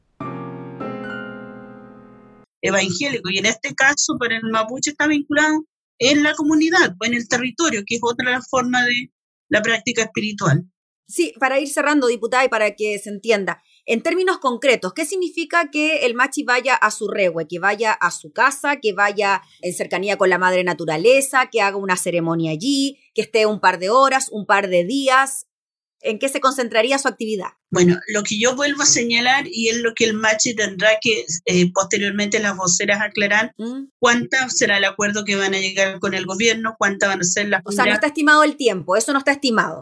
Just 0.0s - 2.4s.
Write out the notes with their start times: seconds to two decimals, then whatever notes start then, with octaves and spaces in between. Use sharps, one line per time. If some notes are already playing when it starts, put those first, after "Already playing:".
0.20 C3 F3 A#3 C#4 D6
0.80 B2 G#3 C4 E6
1.04 F#6
1.10 F6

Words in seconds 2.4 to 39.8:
evangélicos. Y en este caso, para el mapuche está vinculado en la comunidad, o en el territorio, que es otra forma de, la práctica espiritual. Sí, para ir cerrando, diputada, y para que se entienda, en términos concretos, ¿qué significa que el machi vaya a su regue, que vaya a su casa, que vaya en cercanía con la madre naturaleza, que haga una ceremonia allí, que esté un par de horas, un par de días? ¿En qué se concentraría su actividad? Bueno, lo que yo vuelvo a señalar y es lo que el Machi tendrá que eh, posteriormente las voceras aclarar, mm. cuánta será el acuerdo que van a llegar con el gobierno, cuántas van a ser las... O sea, no está estimado el tiempo, eso no está estimado.